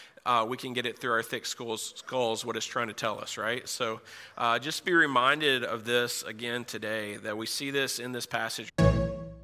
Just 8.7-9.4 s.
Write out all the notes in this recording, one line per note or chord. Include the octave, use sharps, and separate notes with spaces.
B1 A2 E3 C#5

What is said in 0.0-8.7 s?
uh, we can get it through our thick skulls, skulls, what it's trying to tell us, right? So uh, just be reminded of this again today that we see this in this passage